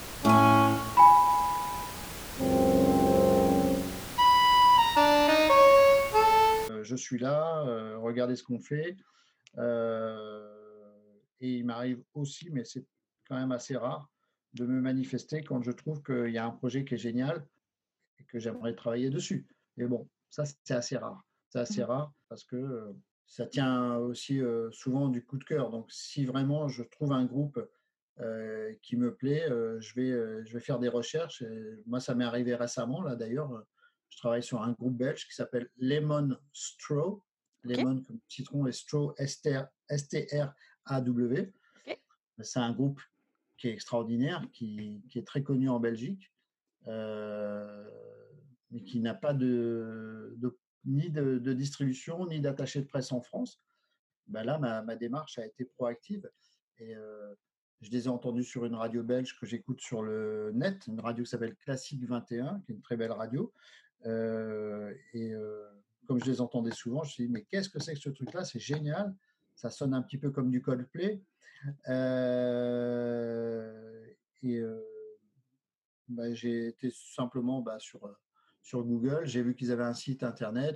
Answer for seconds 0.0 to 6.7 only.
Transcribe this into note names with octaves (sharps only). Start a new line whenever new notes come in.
A2 C#4 G#5
G#5 B5
C#2 F#2 C4
B5
A#5
D4
D#4
C#5
A4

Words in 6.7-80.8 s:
je suis là, regardez ce qu'on fait. et il m'arrive aussi, mais c'est quand même assez rare, de me manifester quand je trouve qu'il y a un projet qui est génial et que j'aimerais travailler dessus. Mais bon, ça, c'est assez rare. C'est assez mmh. rare parce que euh, ça tient aussi euh, souvent du coup de cœur. Donc, si vraiment je trouve un groupe euh, qui me plaît, je, vais, je vais faire des recherches. moi, ça m'est arrivé récemment, là d'ailleurs. Je travaille sur un groupe belge qui s'appelle Lemon Straw. Lemon comme citron et Straw, S-T-R-A-W. C'est un groupe qui est extraordinaire, qui, qui, est très connu en Belgique. Euh, mais qui n'a pas de, ni de, distribution, ni d'attaché de presse en France, ben là, ma, démarche a été proactive. Et, euh, je les ai entendus sur une radio belge que j'écoute sur le net, une radio qui s'appelle Classique 21, qui est une très belle radio. et comme je les entendais souvent, je me suis dit, mais qu'est-ce que c'est que ce truc-là? C'est génial. Ça sonne un petit peu comme du Coldplay. et bah, j'ai été simplement bah, sur, Google. J'ai vu qu'ils avaient un site internet.